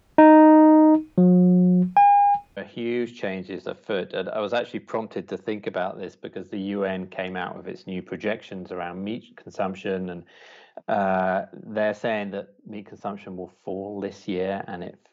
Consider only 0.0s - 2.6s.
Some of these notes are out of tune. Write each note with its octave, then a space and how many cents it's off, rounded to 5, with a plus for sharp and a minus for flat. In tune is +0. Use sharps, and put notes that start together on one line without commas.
D#4 -5
F#3 -45
G#5 -40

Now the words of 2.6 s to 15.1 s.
are huge changes afoot. I was actually prompted to think about this because the UN came out with its new projections around meat consumption, and uh, they're saying that meat consumption will fall this year, and it